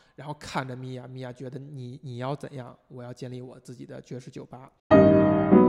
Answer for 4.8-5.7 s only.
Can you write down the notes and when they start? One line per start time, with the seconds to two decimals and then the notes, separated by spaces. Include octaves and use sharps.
4.90 A1 G2 D#3 D#4 D#5
5.51 F#3 B3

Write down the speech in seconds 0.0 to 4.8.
然后看着米娅，米娅觉得你你要怎样，我要建立我自己的爵士酒吧。